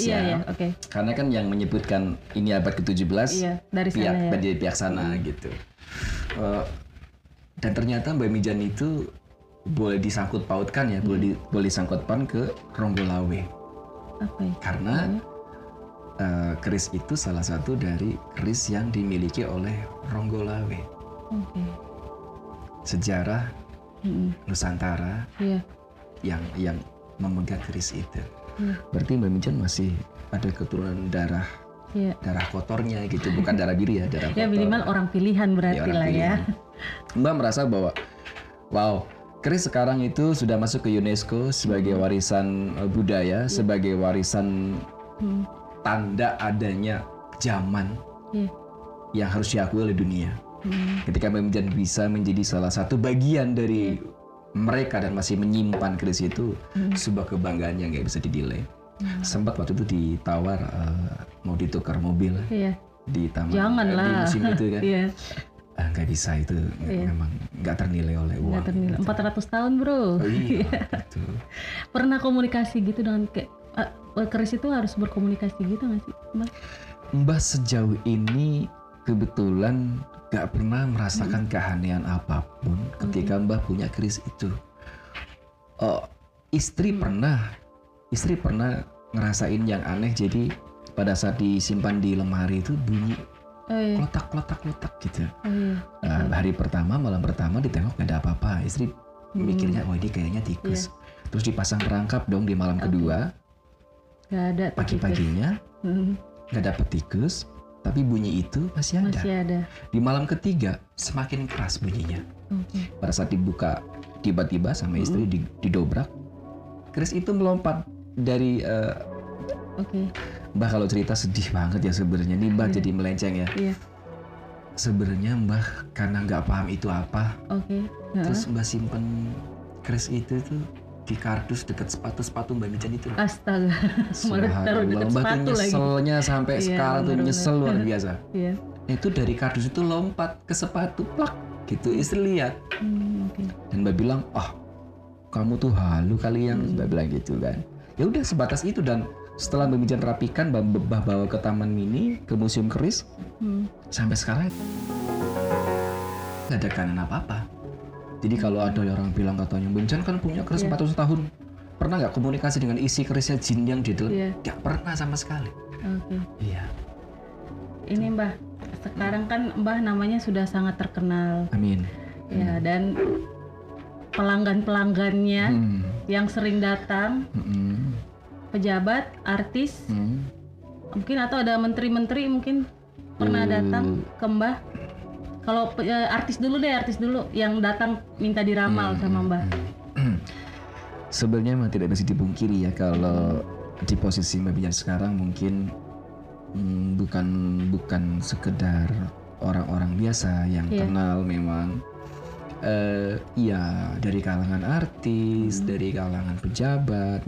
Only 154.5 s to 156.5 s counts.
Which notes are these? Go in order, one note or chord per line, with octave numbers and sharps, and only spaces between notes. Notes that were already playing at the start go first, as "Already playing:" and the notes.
Already playing: F2
G#3
B2
B2 G#4
F#4
B2 F4 G#4
F#2 F#4 A#4
F#3 A#4 C#5
F#2 G#4 B4
F#3 F#4 A#4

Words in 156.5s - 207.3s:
nggak ada kanan apa-apa. Jadi kalau ada orang bilang katanya Benjan kan punya keris Iya. 400 tahun. Pernah nggak komunikasi dengan isi kerisnya jin yang di dalam? Nggak pernah sama sekali. Oke. Iya. Ini Mbah, sekarang kan Mbah namanya sudah sangat terkenal. Amin. Ya, dan pelanggan-pelanggannya Hmm. yang sering datang, Hmm. Pejabat, artis, Hmm. mungkin atau ada menteri-menteri mungkin pernah Hmm. datang ke Mbah. Kalau eh, artis dulu deh, artis dulu yang datang minta diramal sama Mbah. Sebenarnya memang tidak bisa dipungkiri ya kalau di posisi Mbak Bian sekarang mungkin hmm, bukan bukan sekedar orang-orang biasa yang Iya. kenal memang eh ya dari kalangan artis, dari kalangan pejabat,